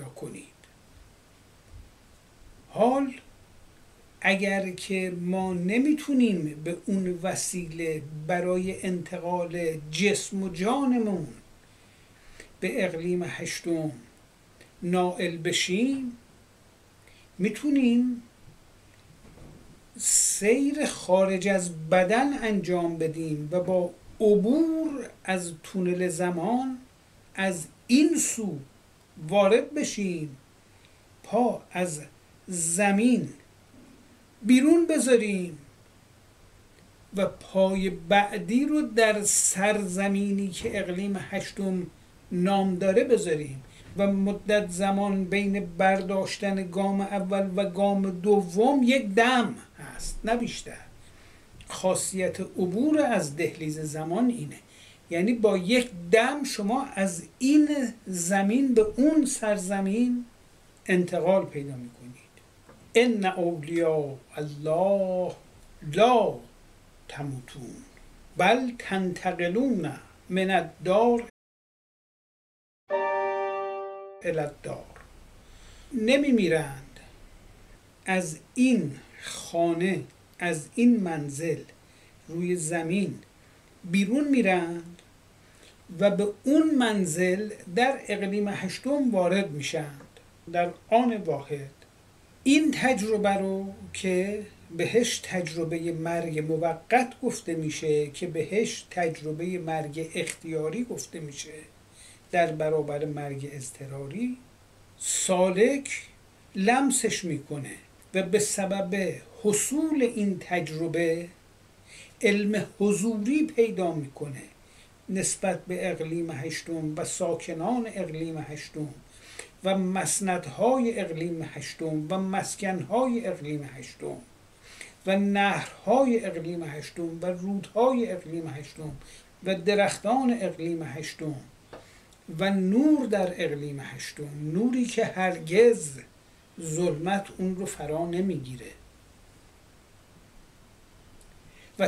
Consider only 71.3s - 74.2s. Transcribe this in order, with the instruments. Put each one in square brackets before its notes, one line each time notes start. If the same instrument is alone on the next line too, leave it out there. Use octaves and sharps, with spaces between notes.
[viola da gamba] G4 [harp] D5 A#5